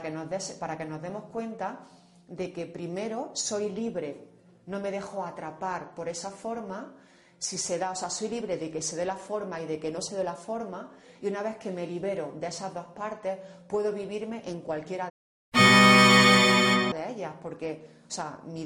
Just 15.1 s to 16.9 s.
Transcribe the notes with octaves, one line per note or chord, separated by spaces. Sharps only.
B2 G3 B3 D#5 C#6 A6